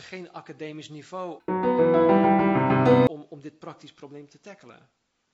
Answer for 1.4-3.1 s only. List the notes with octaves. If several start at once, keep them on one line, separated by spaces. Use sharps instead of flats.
F#3
B3
E3
E4
G3
G3
G3
C3
C3
B3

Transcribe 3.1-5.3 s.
om, om dit praktisch probleem te tackelen.